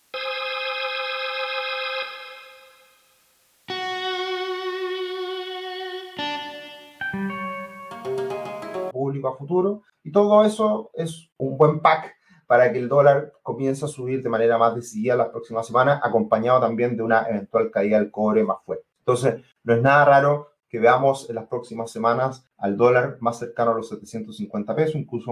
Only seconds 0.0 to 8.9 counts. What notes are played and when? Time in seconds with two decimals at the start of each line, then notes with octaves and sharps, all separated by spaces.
0.14 C5 G#5 D#6 E6
3.70 F#4
6.19 D4
7.01 G5
7.14 G3
7.30 C#5
7.91 A#3
8.05 C3
8.18 A#3
8.30 G#3
8.45 G#3
8.62 E4
8.74 F#3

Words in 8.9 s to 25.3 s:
público a futuro y todo eso es un buen pack para que el dólar comience a subir de manera más decidida las próximas semanas, acompañado también de una eventual caída del cobre más fuerte. Entonces, no es nada raro que veamos en las próximas semanas al dólar más cercano a los 750 pesos, incluso